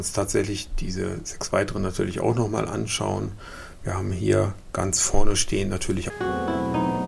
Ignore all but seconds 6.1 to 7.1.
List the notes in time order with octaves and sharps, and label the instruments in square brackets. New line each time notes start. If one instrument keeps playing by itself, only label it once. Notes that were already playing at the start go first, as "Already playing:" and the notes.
Already playing: [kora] G#4
[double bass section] E2 B2 F#3 A3 C4 [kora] F#4
[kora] E4
D#4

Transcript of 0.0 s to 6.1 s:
uns tatsächlich diese sechs weiteren natürlich auch nochmal anschauen. Wir haben hier ganz vorne stehen natürlich